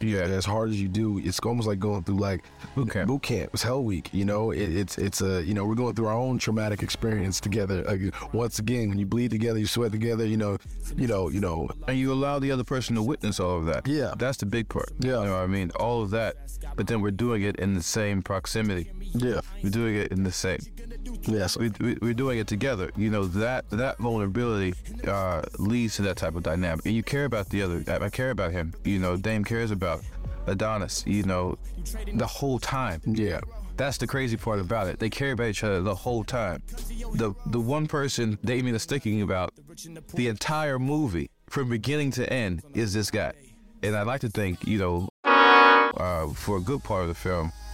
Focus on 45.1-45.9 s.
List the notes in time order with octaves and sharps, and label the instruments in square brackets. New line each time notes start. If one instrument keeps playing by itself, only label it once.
[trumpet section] B3 C#4 D4 F#4 A#4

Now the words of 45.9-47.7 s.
uh, for a good part of the film,